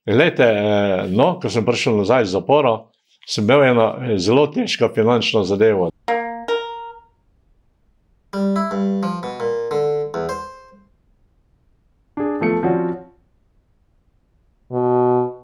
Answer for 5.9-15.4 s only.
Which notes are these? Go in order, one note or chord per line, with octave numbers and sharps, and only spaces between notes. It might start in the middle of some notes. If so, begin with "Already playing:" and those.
A#3
A#4
G3
E4
G2
F3
B2
A#2
D3
E2
C5
D4 G#4
E2 F3 A3 C#7
F3 C4 C#4 F#4 D5
B2